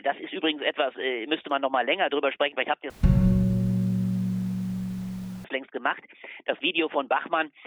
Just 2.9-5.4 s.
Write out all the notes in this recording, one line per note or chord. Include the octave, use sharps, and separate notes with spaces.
A#2 F#3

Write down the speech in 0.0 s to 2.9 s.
Das ist übrigens etwas, äh, müsste man noch mal länger drüber sprechen, vielleicht habt ihr